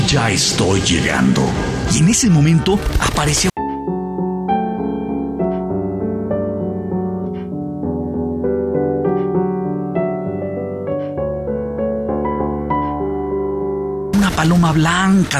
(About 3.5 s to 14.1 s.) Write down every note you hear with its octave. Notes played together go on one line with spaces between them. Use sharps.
C#2 A5
F#3
F#3
A3 G5
C#2
C#2
F#3 E5
G2
A3
G2 D5
F#3
F#3
E2
D3
E2
E2
G3 B4
D3 B4
F#3 G4
F#3
D3
F#3 E5
G2
D5
B3
D3 C#5
D2 C#5
A3 B4
A3 C#5
D2
B5
D2
D3 B5
G3
G3
G3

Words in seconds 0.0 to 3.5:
ya estoy llegando? Y en ese momento aparecía